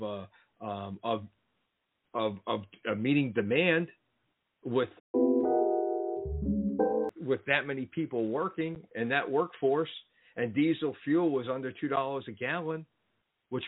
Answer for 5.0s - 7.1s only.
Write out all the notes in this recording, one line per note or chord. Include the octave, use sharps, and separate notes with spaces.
B3 C4 E4 F4 G4 B4
F4 G4 G#4 A#4 D#5 F#5
D2
G3 G#3 C#4
A3 D#4 A4 B4 C5 G5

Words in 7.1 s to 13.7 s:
with that many people working and that workforce and diesel fuel was under two dollars a gallon which